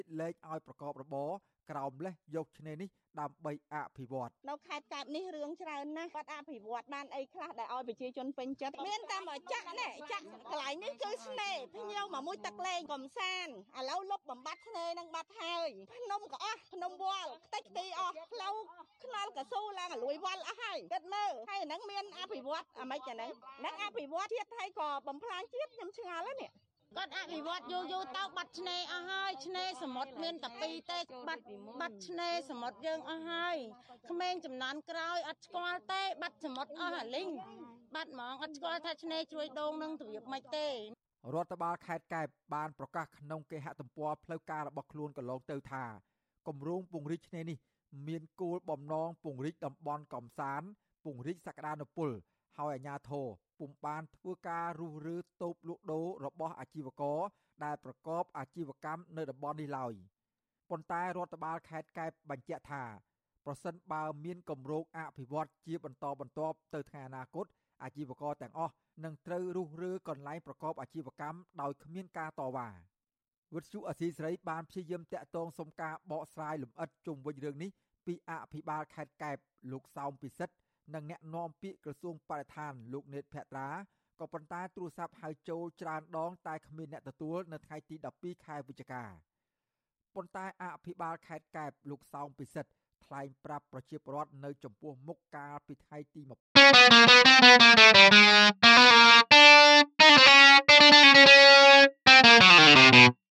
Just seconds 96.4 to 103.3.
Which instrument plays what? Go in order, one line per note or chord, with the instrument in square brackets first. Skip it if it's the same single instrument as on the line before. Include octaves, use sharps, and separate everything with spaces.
[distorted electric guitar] C#4
B3
A#3
B3
C4
B3
A#3
A3
G3
G#3
A#3
B3
A#3
D4
D#4
D4
C4
C#4
D4
D4
D4
C#4
C#4
C#4
C4
A#3
F#3
F3
D#3
D3
C3
B2